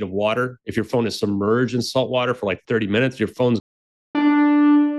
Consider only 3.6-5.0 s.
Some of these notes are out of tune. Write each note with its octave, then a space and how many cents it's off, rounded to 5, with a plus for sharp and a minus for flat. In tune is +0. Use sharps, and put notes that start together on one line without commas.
D4 +0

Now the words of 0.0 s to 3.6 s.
of water, if your phone is submerged in salt water for like 30 minutes, your phone's